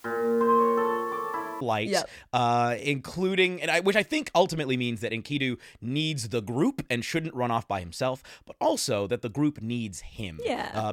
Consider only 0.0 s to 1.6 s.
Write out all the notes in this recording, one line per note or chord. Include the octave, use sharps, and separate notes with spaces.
A#2
C5
C#5
A4
D6
E4